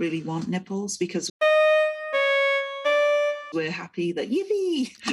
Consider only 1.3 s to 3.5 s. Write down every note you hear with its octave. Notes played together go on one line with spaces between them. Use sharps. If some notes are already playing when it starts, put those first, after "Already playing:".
D#5
C#5
D5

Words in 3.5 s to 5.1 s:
we're happy that yippee